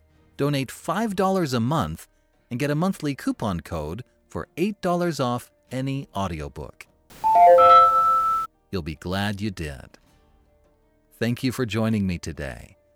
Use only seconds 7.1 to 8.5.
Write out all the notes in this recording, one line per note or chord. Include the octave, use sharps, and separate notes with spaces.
A5
F5
C5
E6
E6